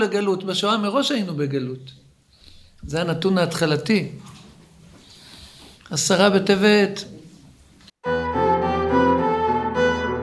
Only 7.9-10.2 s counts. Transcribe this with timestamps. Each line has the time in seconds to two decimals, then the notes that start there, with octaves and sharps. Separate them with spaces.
8.05 E2 B4
8.34 C3 F3 C4 A4
8.62 E2 G4
8.90 C3 F3 C4 B4
9.18 E2 A4
9.47 B2 A3
9.75 E2 B4
10.03 B2 A3